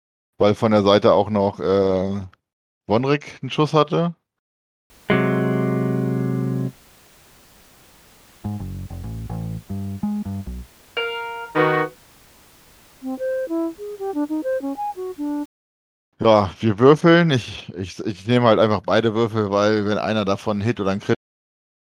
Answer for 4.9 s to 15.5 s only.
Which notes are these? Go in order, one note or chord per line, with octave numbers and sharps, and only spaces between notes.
C3 F#3 G#3
G#2
F#1
F1
A1
A1
G2
G#3
G2
B1
A#4 F5
D#3 B3 F#4
C4
C5
E4
G#4
G4
D4
D#4
C5
C#4
G#5
F#4
D4